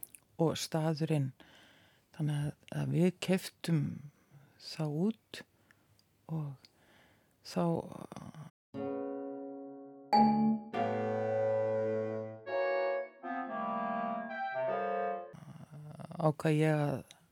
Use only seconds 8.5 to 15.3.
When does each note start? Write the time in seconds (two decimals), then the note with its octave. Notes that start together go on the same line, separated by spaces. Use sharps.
8.74 C#3 B3
10.13 D2 A3 G#5
10.74 A2 B3 G4 F5
12.47 E3 A#3 D#4 F#4 C#5
13.22 F3 B3 C4
13.48 C3 D#3 G3 A3 A#3
14.29 E5 G5
14.53 C3
14.67 A#2 F3 G3 A4 C5 C#5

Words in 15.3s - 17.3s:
ákvað ég að